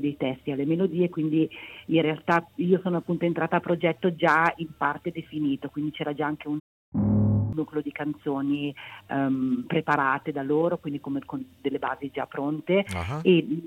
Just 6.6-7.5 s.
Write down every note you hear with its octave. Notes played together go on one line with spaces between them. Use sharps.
G#2 G#3 B3 D4